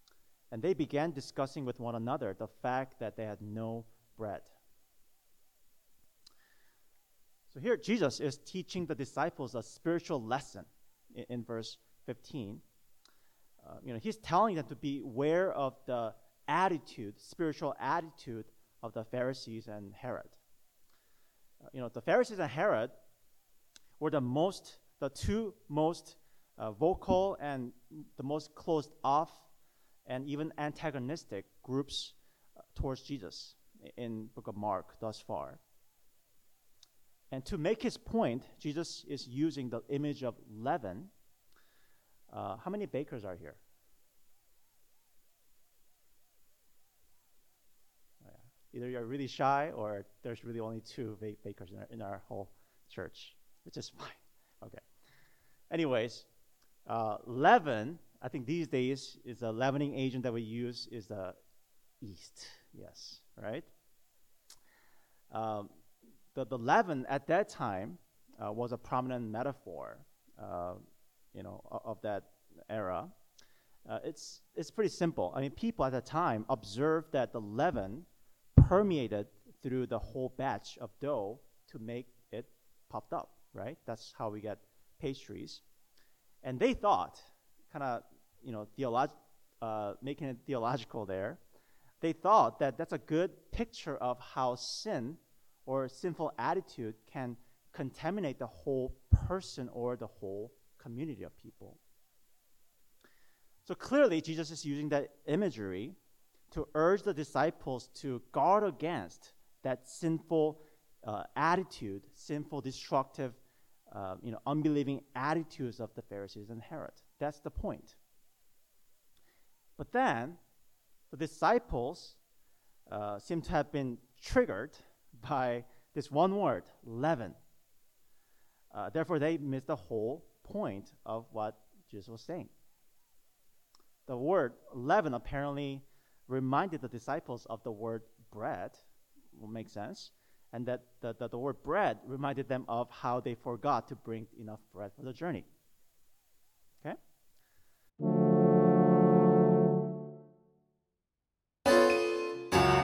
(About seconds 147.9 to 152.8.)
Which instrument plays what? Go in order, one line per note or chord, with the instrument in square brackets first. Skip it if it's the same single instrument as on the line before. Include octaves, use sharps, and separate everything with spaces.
[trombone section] D3 F3 F#3 A3
[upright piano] B3 C#4 [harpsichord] F4 A4 D5
[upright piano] D#7
[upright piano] C#2 F#2 [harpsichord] F#4 C#5 D6